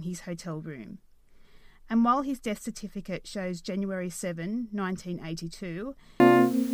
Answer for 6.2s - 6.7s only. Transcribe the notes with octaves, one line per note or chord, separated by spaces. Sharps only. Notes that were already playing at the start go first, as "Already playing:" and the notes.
Already playing: C3 A#3 C4 D4 F4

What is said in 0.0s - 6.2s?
his hotel room. And while his death certificate shows January 7, 1982,